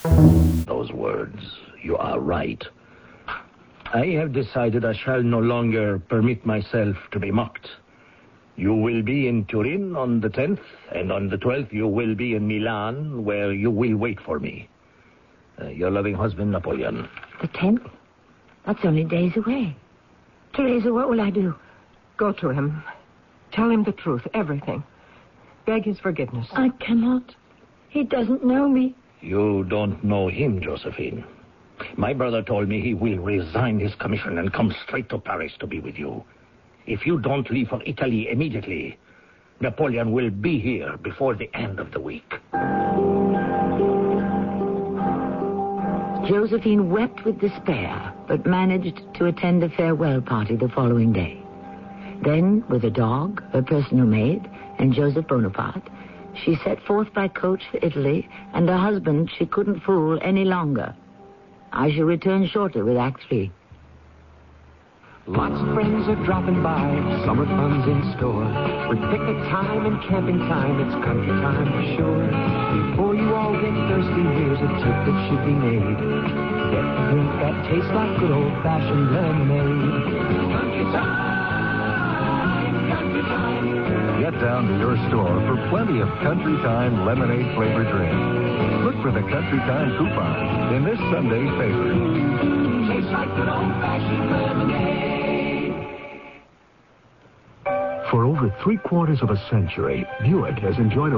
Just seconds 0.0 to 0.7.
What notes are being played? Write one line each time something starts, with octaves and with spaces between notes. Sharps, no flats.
E3
E2
D#3
E2